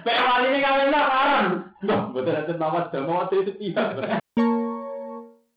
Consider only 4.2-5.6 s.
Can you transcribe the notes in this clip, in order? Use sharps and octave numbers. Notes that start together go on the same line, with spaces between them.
A#3 A#4 C#5 A5 C#6